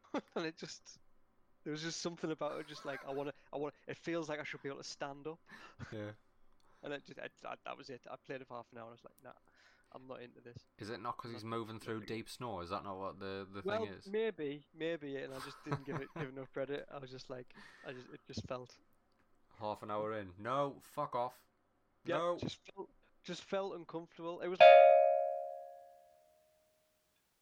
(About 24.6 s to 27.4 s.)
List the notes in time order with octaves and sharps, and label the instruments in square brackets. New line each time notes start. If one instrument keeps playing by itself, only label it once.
[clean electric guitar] C#5 D#5 F5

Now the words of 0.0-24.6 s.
and it just. There was just something about it, just like I want to. I want. It feels like I should be able to stand up, Yeah. and it just. It, that, that was it. I played it for half an hour. and I was like, nah, I'm not into this. Is it not because he's moving through deep snow? Is that not what the, the well, thing is? maybe, maybe, and I just didn't give it give enough credit. I was just like, I just it just felt. Half an hour in. No, fuck off. Yeah, no. just felt just felt uncomfortable. It was